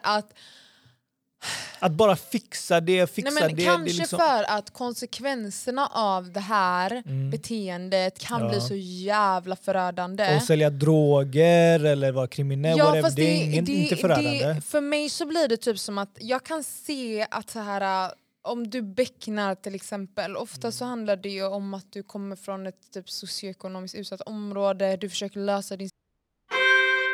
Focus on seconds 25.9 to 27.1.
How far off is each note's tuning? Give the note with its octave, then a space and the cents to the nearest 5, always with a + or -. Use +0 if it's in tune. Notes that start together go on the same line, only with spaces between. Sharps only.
G4 -25 C5 +0